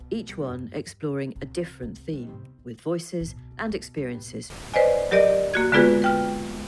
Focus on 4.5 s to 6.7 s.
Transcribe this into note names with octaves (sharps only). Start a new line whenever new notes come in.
B4 C5 D5 D#5 G#5
F#3 G4 A#4 D5 D#5
A#3 F#4 G#6
D3 G#3 B3 F4 G#4 B4
B4 G5 F6